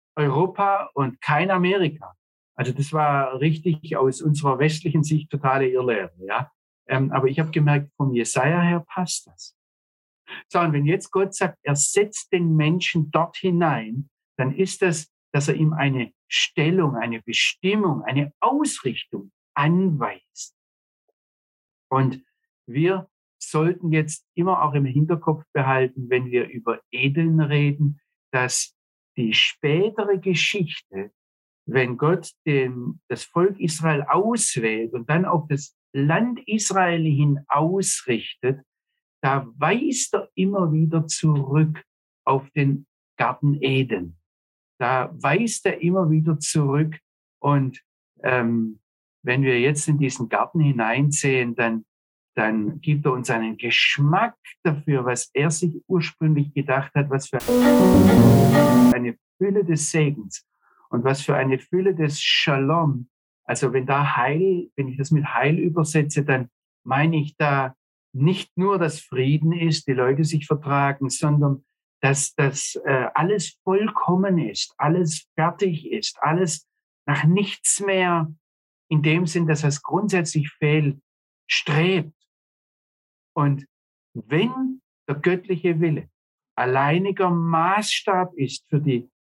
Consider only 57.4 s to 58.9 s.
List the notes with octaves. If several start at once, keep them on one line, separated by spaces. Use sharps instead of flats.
B3
D4
F#3
G2 F#3
A#3
A#2
C#3
A#3
D4
B2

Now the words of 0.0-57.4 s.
Europa und kein Amerika. Also das war richtig aus unserer westlichen Sicht totale Irrlehre, ja. Ähm, aber ich habe gemerkt, vom Jesaja her passt das. So, und wenn jetzt Gott sagt, er setzt den Menschen dort hinein, dann ist das, dass er ihm eine Stellung, eine Bestimmung, eine Ausrichtung anweist. Und wir sollten jetzt immer auch im Hinterkopf behalten, wenn wir über Edeln reden, dass die spätere Geschichte, wenn Gott den, das Volk Israel auswählt und dann auf das Land Israel hin ausrichtet, da weist er immer wieder zurück auf den Garten Eden. Da weist er immer wieder zurück. Und ähm, wenn wir jetzt in diesen Garten hineinsehen, dann, dann gibt er uns einen Geschmack dafür, was er sich ursprünglich gedacht hat, was für